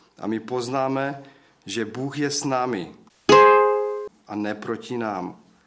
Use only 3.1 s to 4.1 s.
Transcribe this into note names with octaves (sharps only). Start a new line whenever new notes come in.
G#4 C5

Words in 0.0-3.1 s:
a my poznáme, že Bůh je s námi